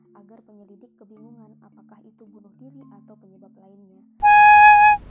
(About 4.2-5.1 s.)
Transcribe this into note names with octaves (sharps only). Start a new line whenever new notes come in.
G#5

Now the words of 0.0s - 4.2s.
agar penyelidik kebingungan apakah itu bunuh diri atau penyebab lainnya